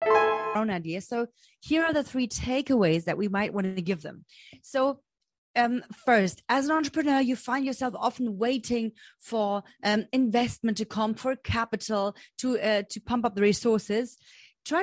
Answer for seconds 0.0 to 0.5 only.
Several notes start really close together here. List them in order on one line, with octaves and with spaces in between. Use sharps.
E5 A4 C6 G#5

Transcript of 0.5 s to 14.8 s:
own ideas. So here are the three takeaways that we might want to give them. So um, first, as an entrepreneur, you find yourself often waiting for um, investment to come, for capital to uh, to pump up the resources. Try